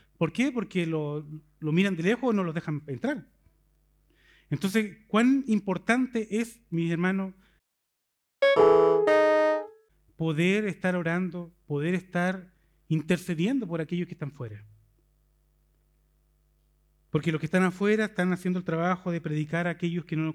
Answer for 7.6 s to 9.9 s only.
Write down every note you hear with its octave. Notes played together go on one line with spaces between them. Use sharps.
C#5
E3 G#4 A4
D#4